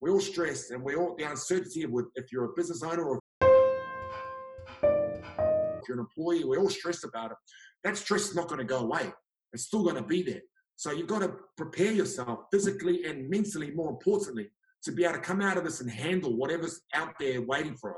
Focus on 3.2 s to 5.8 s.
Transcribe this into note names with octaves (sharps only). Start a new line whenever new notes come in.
C5
D5
D#5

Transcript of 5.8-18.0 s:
if you're an employee, we're all stressed about it. That stress is not going to go away. It's still going to be there. So you've got to prepare yourself physically and mentally, more importantly, to be able to come out of this and handle whatever's out there waiting for